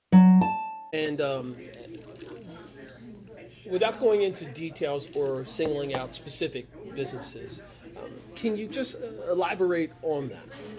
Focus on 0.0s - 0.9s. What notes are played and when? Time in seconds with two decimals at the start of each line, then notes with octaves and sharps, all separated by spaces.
0.12 F#3
0.41 A5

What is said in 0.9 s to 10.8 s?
and um, without going into details or singling out specific businesses, um, can you just uh, elaborate on that?